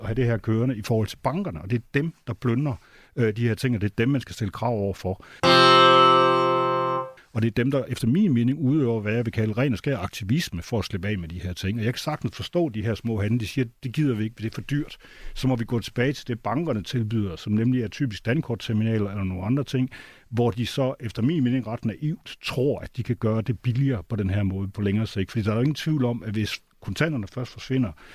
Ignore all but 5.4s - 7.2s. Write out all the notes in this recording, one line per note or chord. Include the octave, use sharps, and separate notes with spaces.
C3 F3